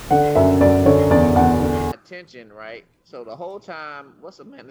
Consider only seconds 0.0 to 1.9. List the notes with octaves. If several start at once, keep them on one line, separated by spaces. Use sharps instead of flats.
D3 F#5
F#2 E5
F#2 D5
D3 C#5
E2 D5
E2 F#5
D3